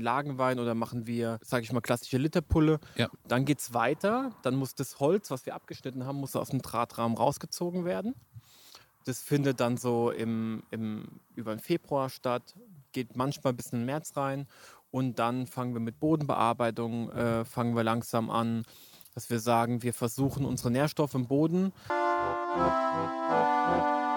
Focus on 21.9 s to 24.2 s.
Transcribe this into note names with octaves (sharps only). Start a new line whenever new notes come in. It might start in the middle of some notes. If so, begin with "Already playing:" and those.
Already playing: D4 F4
E2 C3 E3
D4
D2 C3 F3 C4 E4
G2 E3
A2 E3 B3 D4
E2 C3 F3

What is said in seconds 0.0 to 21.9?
Lagenwein oder machen wir, sage ich mal, klassische Literpulle. Ja. Dann geht's weiter, dann muss das Holz, was wir abgeschnitten haben, muss aus dem Drahtrahmen rausgezogen werden. Das findet dann so im, im, über den Februar statt, geht manchmal bis in den März rein und dann fangen wir mit Bodenbearbeitung, äh, fangen wir langsam an, dass wir sagen, wir versuchen unsere Nährstoffe im Boden